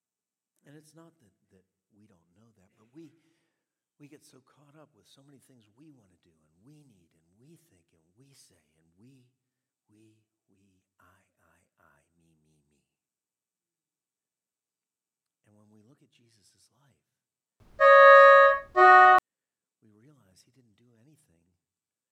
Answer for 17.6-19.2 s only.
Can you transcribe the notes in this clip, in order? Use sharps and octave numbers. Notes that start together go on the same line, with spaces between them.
C#5 D#5
F#4 D#5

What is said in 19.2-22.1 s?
we realize he didn't do anything